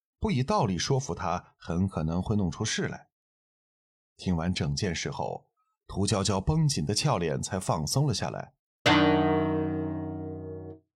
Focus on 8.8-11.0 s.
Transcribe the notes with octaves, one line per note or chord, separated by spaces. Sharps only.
F#2 D#3 D4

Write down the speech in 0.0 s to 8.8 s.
不以道理说服她，很可能会弄出事来。听完整件事后，涂娇娇绷紧的俏脸才放松了下来，